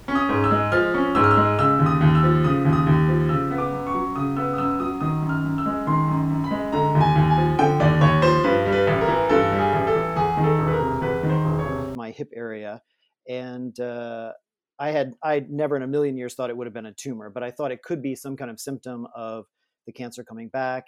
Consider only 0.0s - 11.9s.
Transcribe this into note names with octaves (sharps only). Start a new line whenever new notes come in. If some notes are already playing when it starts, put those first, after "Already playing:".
C#4
D#6
G#2
E6
G#3
F3 F6
C#4
G#2 E6
F6
E6
G#3
C#3 E6
D#2
D#6
D#2
E6
F3
C#3 D#6
D#2
D#6
D#2
F3
C#3 E6
B3
D6
F#2
C#6
F#3
C#3 D#6
B3 E6
D#6
F#2 E6
F#3 D#6
D#3 D#6
F#2
F6
F#2
E6
G#3
D#3 C6
F#2
F#2
B5
G#3
D3 A#5
D#2
G#5
D#2
G#5
F3
D3 G5
D#2 D5
D#2 C#5
F3 C5
G2 B4
G3
B4
A1
A#4
E3
G2 A4
G3
G#4
A1
A4
E3
E2 G#4
D#3
A4
E1
B4
A#4
C3
E2 B4
D#3
C5
E1
C#5
C3